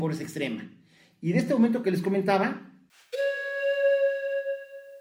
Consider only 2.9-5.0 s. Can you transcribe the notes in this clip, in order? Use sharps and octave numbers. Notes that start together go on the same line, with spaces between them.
B4
C#5